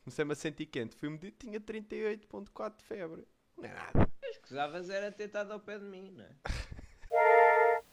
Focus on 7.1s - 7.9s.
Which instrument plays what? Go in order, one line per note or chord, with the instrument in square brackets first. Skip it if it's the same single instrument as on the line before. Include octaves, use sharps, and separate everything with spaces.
[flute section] A4 A#4 D#5 F5